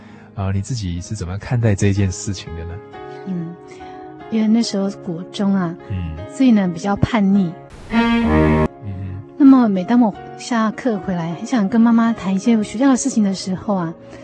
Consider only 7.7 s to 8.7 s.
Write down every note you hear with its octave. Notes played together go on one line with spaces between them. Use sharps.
A#3
D#2